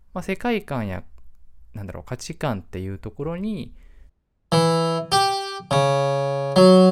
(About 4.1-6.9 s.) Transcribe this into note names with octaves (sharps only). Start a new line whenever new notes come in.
E3
G4
C#3
F#3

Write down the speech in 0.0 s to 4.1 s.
まあ、世界観や、なんだろう、価値観っていうところに、